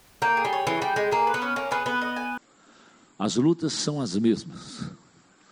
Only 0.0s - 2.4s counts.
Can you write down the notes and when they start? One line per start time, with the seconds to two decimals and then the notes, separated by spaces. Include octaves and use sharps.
0.22 A#3 G5
0.37 G#4
0.45 G3
0.53 C#5
0.67 E3 G#4
0.82 G3 G5
0.96 G#3 G#4
1.11 A#3 G#4
1.27 B4
1.34 B3
1.42 C#4
1.56 A#3 C#4
1.71 B3 G#4
1.86 B3 B4
2.01 D#5
2.16 G#5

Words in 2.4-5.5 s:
As lutas são as mesmas.